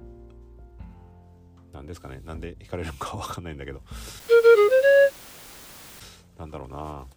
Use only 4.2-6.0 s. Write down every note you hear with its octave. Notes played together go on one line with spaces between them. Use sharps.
A#4
A#4
G#4
C5
C#5